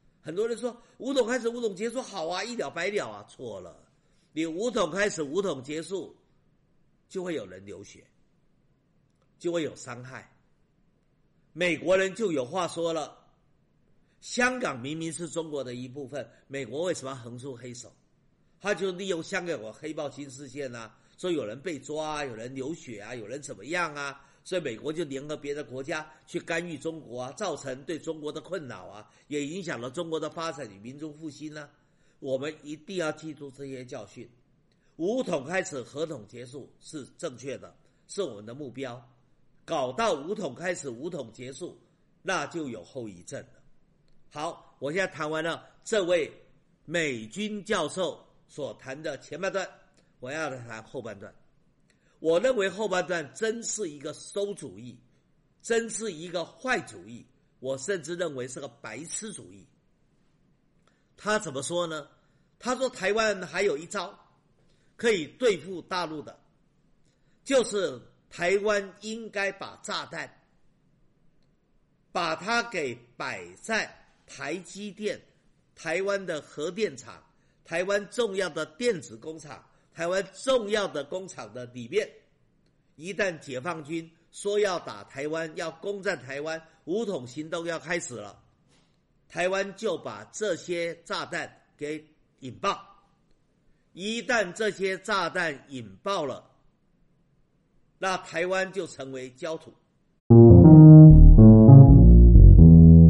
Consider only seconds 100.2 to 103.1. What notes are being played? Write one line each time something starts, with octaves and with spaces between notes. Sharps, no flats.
A#2
F2
D#3
D#1
A2
C#3
A#1
F#1
E2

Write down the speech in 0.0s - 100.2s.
很多人说武统开始，武统结束好啊，一了百了啊，错了。你武统开始，武统结束，就会有人流血，就会有伤害。美国人就有话说了：香港明明是中国的一部分，美国为什么横出黑手？他就利用香港我黑豹新事件呐。说有人被抓，有人流血啊，有人怎么样啊？所以美国就联合别的国家去干预中国啊，造成对中国的困扰啊，也影响了中国的发展与民族复兴呢。我们一定要记住这些教训。武统开始，合统结束是正确的，是我们的目标。搞到武统开始，武统结束，那就有后遗症了。好，我现在谈完了这位美军教授所谈的前半段。我要来谈后半段。我认为后半段真是一个馊主意，真是一个坏主意。我甚至认为是个白痴主义。他怎么说呢？他说台湾还有一招可以对付大陆的，就是台湾应该把炸弹把它给摆在台积电、台湾的核电厂、台湾重要的电子工厂、台湾重要的工厂的里面，一旦解放军说要打台湾、要攻占台湾，武统行动要开始了，台湾就把这些炸弹给引爆。一旦这些炸弹引爆了，那台湾就成为焦土，